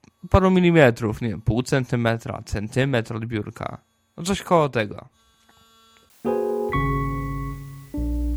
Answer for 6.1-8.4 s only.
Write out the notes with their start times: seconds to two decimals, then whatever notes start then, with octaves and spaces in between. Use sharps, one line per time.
6.25 A#3 F#4 G#4 B4 C5 G#5
6.72 G#1 C#3 C#6 B6
7.94 A#1 D4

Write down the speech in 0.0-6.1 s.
paru milimetrów, nie wiem, pół centymetra, centymetr od biurka. No coś koło tego.